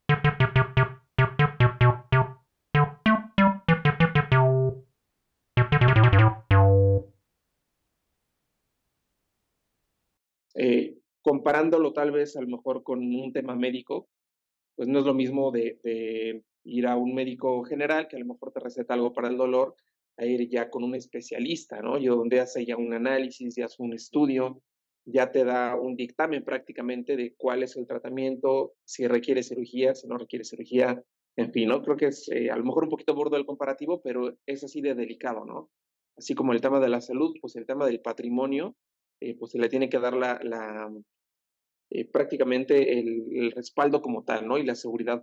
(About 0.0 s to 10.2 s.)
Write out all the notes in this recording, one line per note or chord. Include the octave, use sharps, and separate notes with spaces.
D3
D3
C3
C3
C3
C3
D3
B2
B2
C3
D3
A3
G3
E3
D3
E3
D3
C3
B2
D3
B2
C3
A2
B2
G2
A2
G2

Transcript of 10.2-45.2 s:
Eh, comparándolo tal vez a lo mejor con un tema médico, pues no es lo mismo de, de ir a un médico general que a lo mejor te receta algo para el dolor a ir ya con un especialista, ¿no? Yo donde hace ya un análisis, ya hace un estudio, ya te da un dictamen prácticamente de cuál es el tratamiento, si requiere cirugía, si no requiere cirugía, en fin, ¿no? Creo que es eh, a lo mejor un poquito bordo del comparativo, pero es así de delicado, ¿no? Así como el tema de la salud, pues el tema del patrimonio, eh, pues se le tiene que dar la, la eh, prácticamente el, el respaldo como tal, ¿no? Y la seguridad